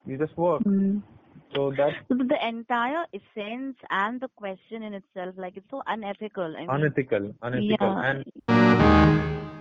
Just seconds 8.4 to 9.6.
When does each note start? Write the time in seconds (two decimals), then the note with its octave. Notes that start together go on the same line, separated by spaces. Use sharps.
8.48 A#2 F#3 A#3 D4
8.79 D#2 D#3 G#3